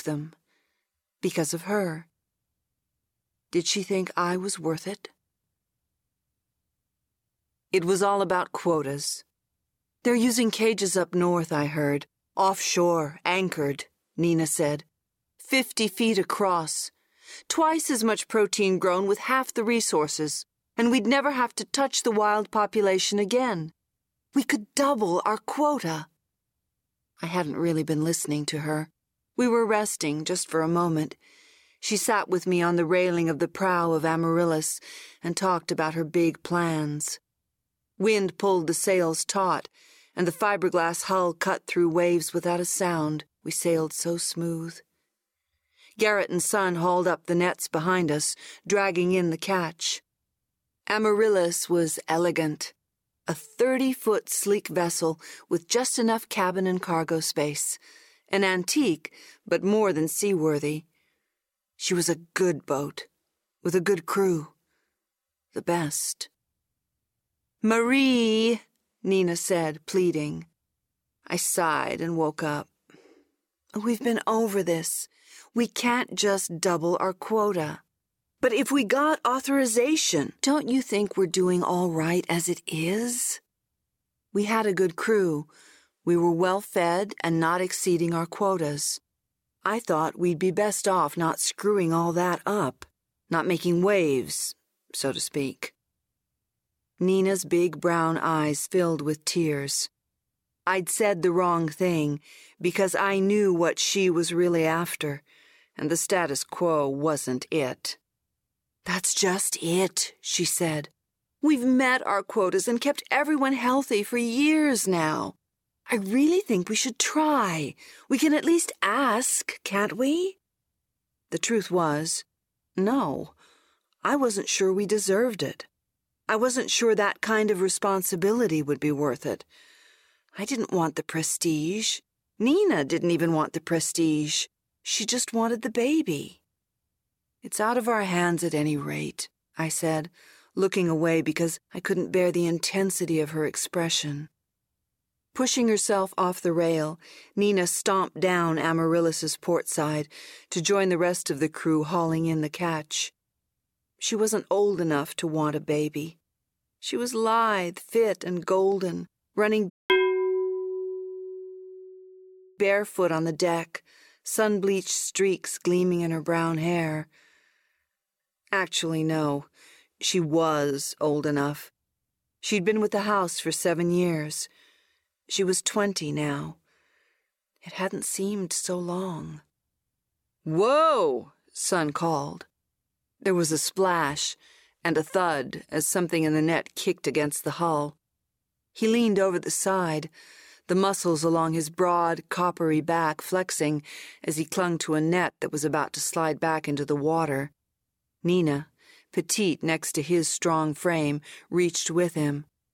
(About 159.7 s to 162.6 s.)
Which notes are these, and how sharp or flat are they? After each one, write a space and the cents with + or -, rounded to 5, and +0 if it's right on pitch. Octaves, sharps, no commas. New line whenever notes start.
F#4 +20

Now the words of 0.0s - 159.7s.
them, because of her. Did she think I was worth it? It was all about quotas. They're using cages up north, I heard. Offshore, anchored, Nina said. Fifty feet across. Twice as much protein grown with half the resources, and we'd never have to touch the wild population again. We could double our quota. I hadn't really been listening to her. We were resting just for a moment. She sat with me on the railing of the prow of Amaryllis and talked about her big plans. Wind pulled the sails taut, and the fiberglass hull cut through waves without a sound. We sailed so smooth. Garrett and Sun hauled up the nets behind us, dragging in the catch. Amaryllis was elegant. A 30 foot sleek vessel with just enough cabin and cargo space. An antique, but more than seaworthy. She was a good boat, with a good crew. The best. Marie! Nina said, pleading. I sighed and woke up. We've been over this. We can't just double our quota. But if we got authorization, don't you think we're doing all right as it is? We had a good crew. We were well fed and not exceeding our quotas. I thought we'd be best off not screwing all that up, not making waves, so to speak. Nina's big brown eyes filled with tears. I'd said the wrong thing because I knew what she was really after, and the status quo wasn't it. That's just it, she said. We've met our quotas and kept everyone healthy for years now. I really think we should try. We can at least ask, can't we? The truth was, no. I wasn't sure we deserved it. I wasn't sure that kind of responsibility would be worth it. I didn't want the prestige. Nina didn't even want the prestige. She just wanted the baby. It's out of our hands at any rate, I said, looking away because I couldn't bear the intensity of her expression. Pushing herself off the rail, Nina stomped down Amaryllis's port side to join the rest of the crew hauling in the catch. She wasn't old enough to want a baby. She was lithe, fit, and golden, running